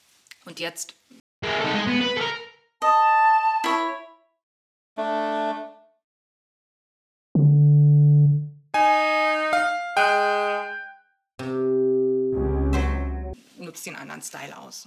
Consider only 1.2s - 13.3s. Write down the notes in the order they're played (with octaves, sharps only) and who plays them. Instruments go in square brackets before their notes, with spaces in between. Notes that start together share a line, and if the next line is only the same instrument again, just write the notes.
[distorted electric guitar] A#3 G#4
D#4 A4
G#3
B3
B4
A4 A#4
[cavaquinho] D#5 [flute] A5
[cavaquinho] E4 C#5
[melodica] A3 D4
[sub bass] D3
[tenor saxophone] D#4 [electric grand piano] G#5
[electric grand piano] F5
[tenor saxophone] G#3 [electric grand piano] G5 F#6
[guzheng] C3
[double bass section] C#2
[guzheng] F#3 C5 E5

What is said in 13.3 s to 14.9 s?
nutzt sie einen anderen Style aus.